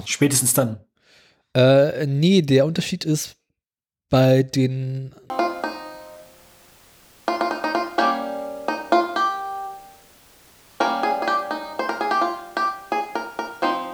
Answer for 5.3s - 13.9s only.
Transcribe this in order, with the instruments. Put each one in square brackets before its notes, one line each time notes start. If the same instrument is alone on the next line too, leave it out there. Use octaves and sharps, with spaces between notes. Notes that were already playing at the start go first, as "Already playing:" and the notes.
Already playing: [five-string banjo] F3 C4 D#4
F4
D#4
F4
F4
D#4
D#4
F4
G3 A#3 C#4 G4
D#4
F4
G4
G3 A#3 C#4 A#4
G#4
G#4
G4
D#4
C5
A#4
G#4
G4
F4
G4
G#4
A#4
A#4
F3 C4 D#4 C5